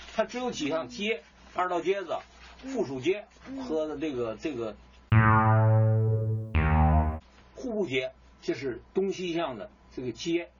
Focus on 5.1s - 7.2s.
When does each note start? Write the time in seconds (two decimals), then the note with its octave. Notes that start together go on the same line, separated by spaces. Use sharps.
5.12 A2
6.54 D#2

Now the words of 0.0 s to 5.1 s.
它只有几条街，二道街子、附属街和这个这个